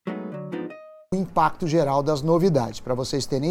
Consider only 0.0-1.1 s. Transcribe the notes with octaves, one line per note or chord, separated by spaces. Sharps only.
F#3 G#3 A3 B3 D#4
D3 F#3
E2 G#2 F3 B3 D4 D#4
D#5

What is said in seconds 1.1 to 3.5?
impacto geral das novidades. Para vocês terem